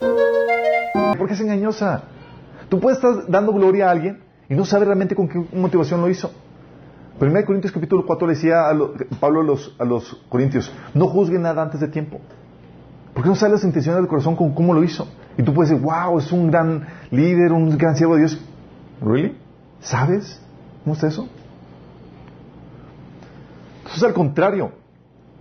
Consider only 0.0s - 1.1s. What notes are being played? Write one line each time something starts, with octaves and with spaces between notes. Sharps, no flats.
A#3 C5
C#5
C#5
F5
D#5
F5
G#3 G5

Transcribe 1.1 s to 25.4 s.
Porque es engañosa. Tú puedes estar dando gloria a alguien y no sabes realmente con qué motivación lo hizo. 1 Corintios capítulo 4 le decía a Pablo a los, a los Corintios, no juzguen nada antes de tiempo. Porque no sabes las intenciones del corazón con cómo lo hizo. Y tú puedes decir, wow, es un gran líder, un gran siervo de Dios. ¿Really? ¿Sabes cómo es eso? Entonces, al contrario,